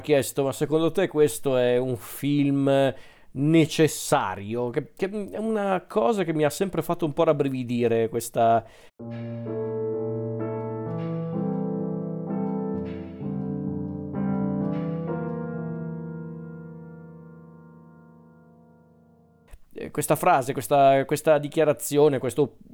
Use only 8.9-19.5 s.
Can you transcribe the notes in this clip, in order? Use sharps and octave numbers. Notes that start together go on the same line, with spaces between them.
A#2
A3 E4 A4
A#2
A3 E4 A4
E3
G3 C4 E4 A4
E3
G3 C4 E4 A4
F2
D3 G3 C4
F2
D3 G3 C4
E3
A#3 F4 A#4
E3